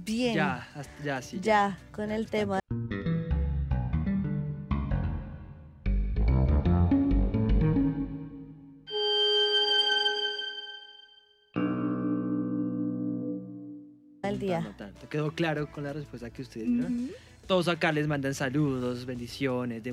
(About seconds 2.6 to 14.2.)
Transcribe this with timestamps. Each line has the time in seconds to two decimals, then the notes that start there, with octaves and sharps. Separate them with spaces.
2.71 A#2
2.91 G2
3.06 E3
3.30 C#2
3.70 B1
3.92 D#2
4.06 G3
4.24 D3
4.71 C#2
4.90 F1
5.03 D#2
5.86 G1
6.16 G#1
6.28 C2
6.48 D2
6.65 F2
6.91 C#4
7.11 G1
7.34 A2
7.49 G1
7.61 D#3
7.76 C#4
8.93 G#4 G6
11.56 B1 D4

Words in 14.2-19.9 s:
del día. tanto. Quedó claro con la respuesta que ustedes dieron. Todos acá les mandan saludos, bendiciones de